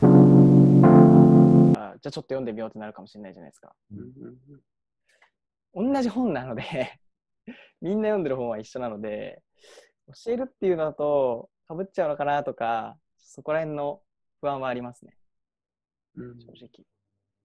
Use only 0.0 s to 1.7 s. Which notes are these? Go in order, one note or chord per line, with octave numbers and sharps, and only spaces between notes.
C#3 F#3 B3 D4 F4
D3 F3 A3 C4 F4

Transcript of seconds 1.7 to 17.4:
じゃあちょっと読んでみようってなるかもしれないじゃないですか。うん同じ本なのでみんな読んでる本は一緒なので教えるっていうのだとかぶっちゃうのかなとかそこら辺の不安はありますねうん正直、